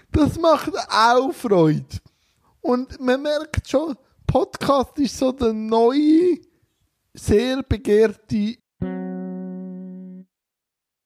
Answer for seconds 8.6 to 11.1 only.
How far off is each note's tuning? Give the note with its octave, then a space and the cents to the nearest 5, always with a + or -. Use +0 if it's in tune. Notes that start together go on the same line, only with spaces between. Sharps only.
F#3 +0 C4 +5